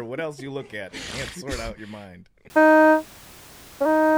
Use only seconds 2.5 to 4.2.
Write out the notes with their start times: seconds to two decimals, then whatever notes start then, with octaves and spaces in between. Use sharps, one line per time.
2.56 D#4
3.81 C#4
3.85 D#4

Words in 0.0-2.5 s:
what else you look at, you can't sort out your mind.